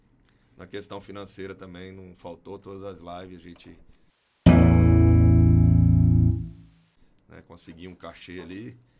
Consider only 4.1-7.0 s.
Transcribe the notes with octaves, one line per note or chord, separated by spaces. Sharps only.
A1 E2 E3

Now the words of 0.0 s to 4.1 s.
na questão financeira também não faltou todas as lives, a gente